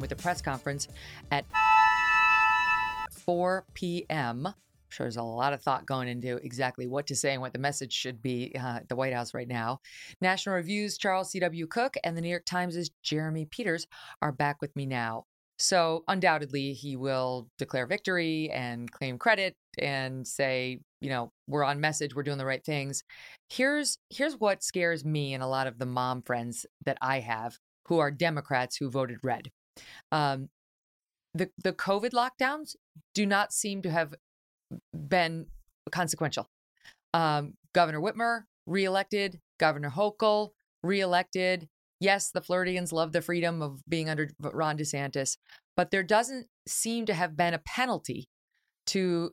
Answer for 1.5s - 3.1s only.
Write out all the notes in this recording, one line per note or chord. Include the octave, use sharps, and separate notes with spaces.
A5 B5 E6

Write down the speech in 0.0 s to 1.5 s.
with a press conference at